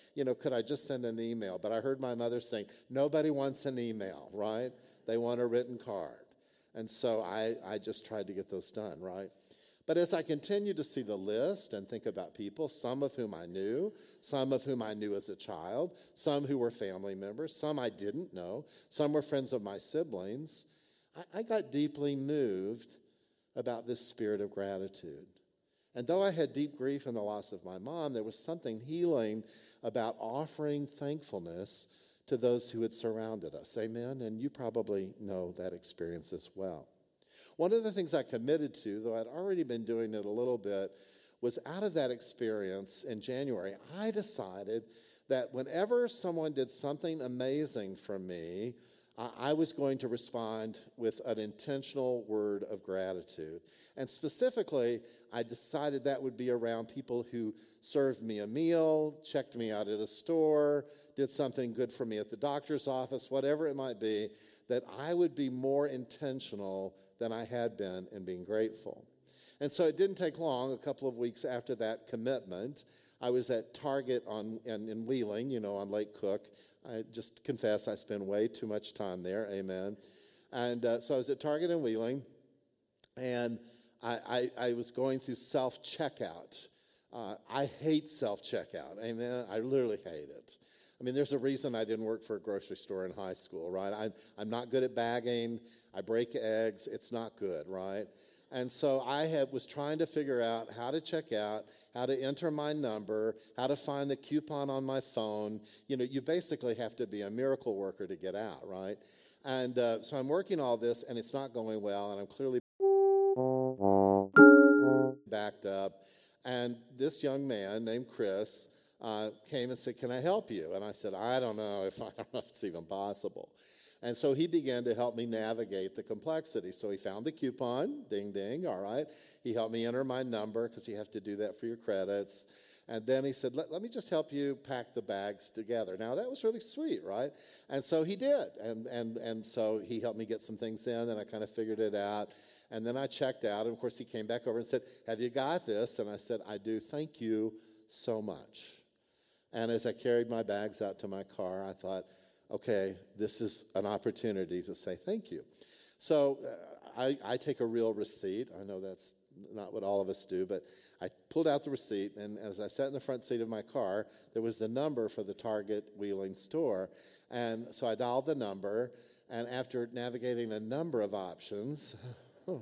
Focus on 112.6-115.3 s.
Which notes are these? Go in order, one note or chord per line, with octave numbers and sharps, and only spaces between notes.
G4
C3
G2
C#4 D4 G#4 F6
C3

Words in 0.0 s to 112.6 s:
You know, could I just send an email? But I heard my mother saying, nobody wants an email, right? They want a written card. And so I, I just tried to get those done, right? But as I continued to see the list and think about people, some of whom I knew, some of whom I knew as a child, some who were family members, some I didn't know, some were friends of my siblings, I, I got deeply moved about this spirit of gratitude. And though I had deep grief in the loss of my mom, there was something healing about offering thankfulness to those who had surrounded us. Amen? And you probably know that experience as well. One of the things I committed to, though I'd already been doing it a little bit, was out of that experience in January, I decided that whenever someone did something amazing for me, I was going to respond with an intentional word of gratitude. And specifically, I decided that would be around people who served me a meal, checked me out at a store, did something good for me at the doctor's office, whatever it might be, that I would be more intentional than I had been in being grateful. And so it didn't take long, a couple of weeks after that commitment, I was at Target on, in, in Wheeling, you know, on Lake Cook. I just confess I spend way too much time there. Amen. And uh, so I was at Target in Wheeling, and I, I, I was going through self checkout. Uh, I hate self checkout. Amen. I literally hate it. I mean, there's a reason I didn't work for a grocery store in high school, right? I'm, I'm not good at bagging. I break eggs. It's not good, right? And so I had, was trying to figure out how to check out, how to enter my number, how to find the coupon on my phone. You know, you basically have to be a miracle worker to get out, right? And uh, so I'm working all this, and it's not going well, and I'm clearly